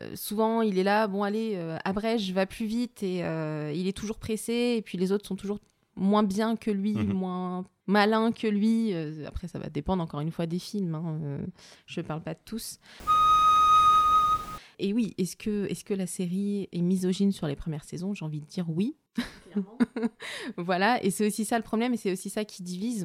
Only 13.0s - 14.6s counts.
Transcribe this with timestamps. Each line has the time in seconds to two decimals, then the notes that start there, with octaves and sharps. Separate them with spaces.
13.08 D#6